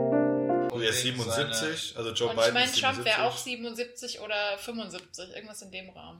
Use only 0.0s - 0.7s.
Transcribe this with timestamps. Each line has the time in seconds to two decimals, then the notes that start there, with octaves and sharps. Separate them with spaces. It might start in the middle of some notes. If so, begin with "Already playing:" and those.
Already playing: C3 A#3
0.12 D4
0.49 F4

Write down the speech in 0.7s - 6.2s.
Und er ist wegen 77, also Joe Und ich Biden meine, ist Trump wäre 77. auch 77 oder 75, irgendwas in dem Rahmen.